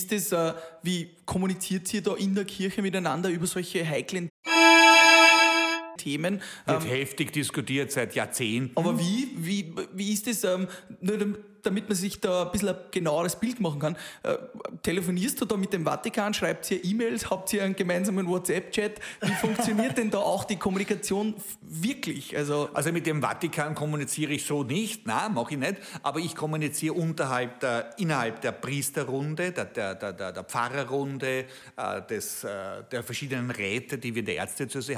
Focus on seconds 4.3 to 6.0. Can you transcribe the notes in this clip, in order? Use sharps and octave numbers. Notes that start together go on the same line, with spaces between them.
E4 A5 E6 G#6 D7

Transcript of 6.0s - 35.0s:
Themen? Wird Ähm, heftig diskutiert seit Jahrzehnten. aber wie, wie, wie ist das, ähm, damit man sich da ein bisschen ein genaueres Bild machen kann? Äh, telefonierst du da mit dem Vatikan, schreibt ihr E-Mails, habt ihr einen gemeinsamen WhatsApp-Chat? Wie funktioniert denn da auch die Kommunikation wirklich? Also, Also mit dem Vatikan kommuniziere ich so nicht, na, mache ich nicht, aber ich kommuniziere unterhalb der, innerhalb der Priesterrunde, der, der, der, der, Pfarrerrunde, äh, des, äh, der verschiedenen Räte, die wir in der Ärztediözese